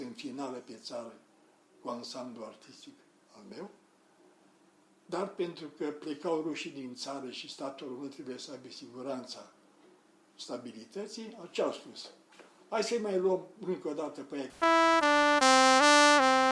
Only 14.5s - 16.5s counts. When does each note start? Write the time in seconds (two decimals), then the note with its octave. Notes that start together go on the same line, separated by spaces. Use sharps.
14.62 E4
15.02 D4
15.41 C4
15.80 D4
16.19 C4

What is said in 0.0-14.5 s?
în finală pe țară cu ansamblu artistic al meu, dar pentru că plecau rușii din țară și statul român trebuie să aibă siguranța stabilității, ce au spus? Hai să mai luăm încă o dată pe aia